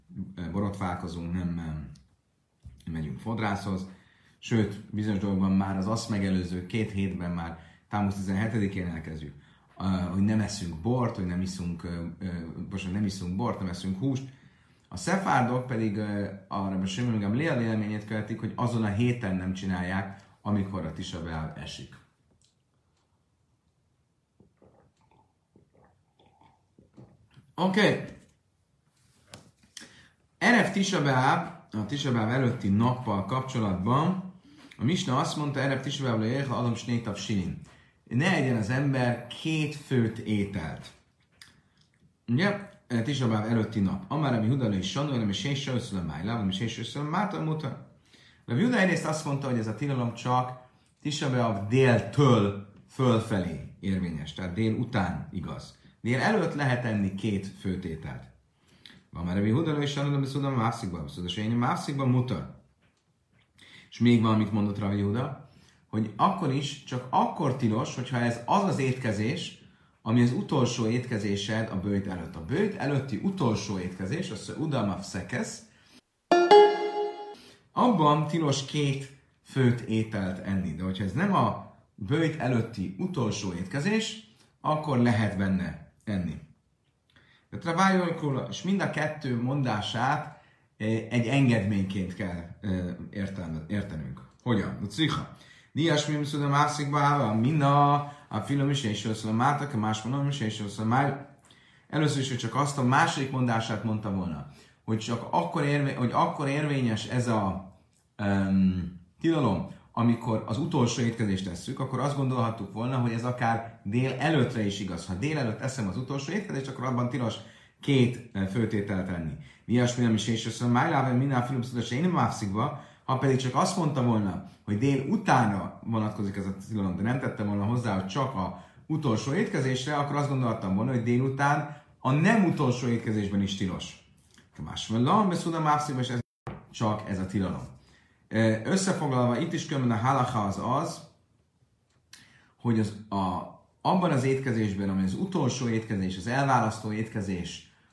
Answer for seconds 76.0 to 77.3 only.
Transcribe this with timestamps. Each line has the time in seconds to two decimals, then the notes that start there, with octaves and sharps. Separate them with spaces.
76.31 F4
76.51 G#4